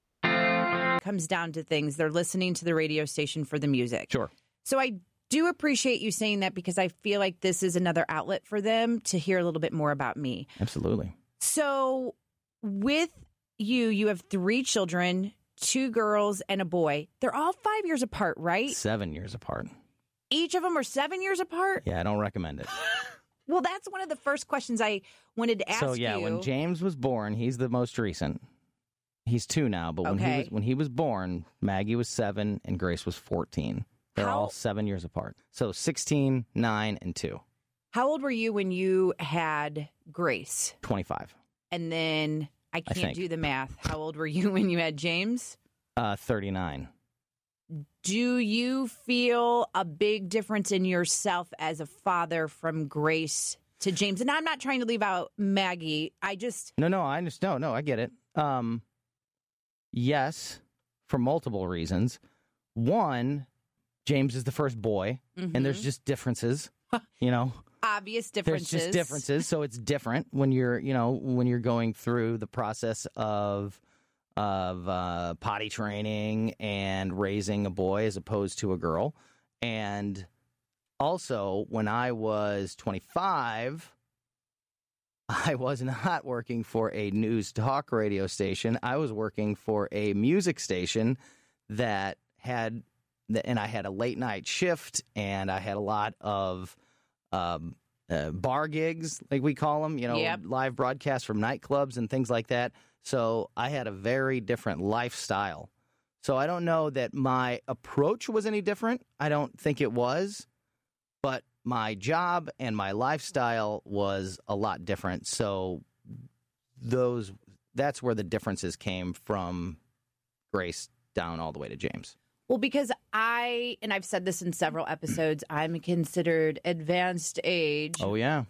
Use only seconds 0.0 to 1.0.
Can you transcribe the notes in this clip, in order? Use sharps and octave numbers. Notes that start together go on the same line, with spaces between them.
F3 A3 C4 F4
F3 C4